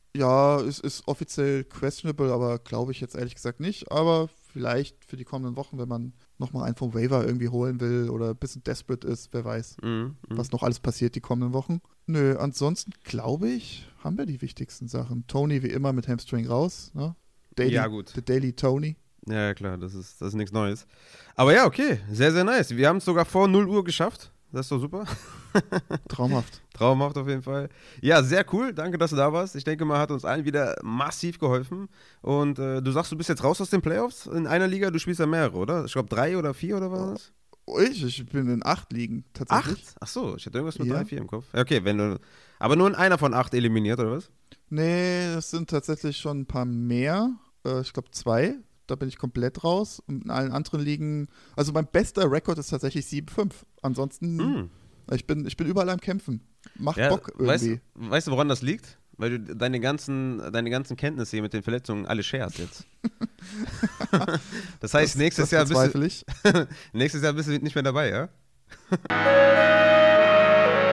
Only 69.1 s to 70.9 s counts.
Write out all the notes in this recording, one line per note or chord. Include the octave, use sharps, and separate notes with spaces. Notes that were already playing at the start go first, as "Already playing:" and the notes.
Already playing: G#2 E3 B3 D#4
C#5
D#5
G#2 D#3 F#3 A3
B4
C#5